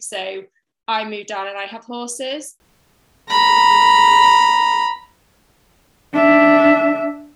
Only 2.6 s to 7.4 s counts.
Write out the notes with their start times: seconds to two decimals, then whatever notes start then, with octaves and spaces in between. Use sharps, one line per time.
3.30 A#5 B5
6.13 D4 E5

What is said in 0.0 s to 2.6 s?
So I moved down and I have horses.